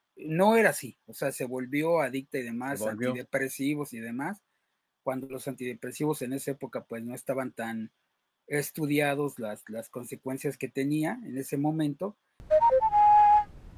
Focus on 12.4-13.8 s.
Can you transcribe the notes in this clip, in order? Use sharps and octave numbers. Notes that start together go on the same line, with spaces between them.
D#5
A#5
C5
A5
G#5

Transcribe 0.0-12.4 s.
no era así, o sea, se volvió adicta y demás, antidepresivos y demás, cuando los antidepresivos en esa época pues no estaban tan estudiados las, las consecuencias que tenía en ese momento,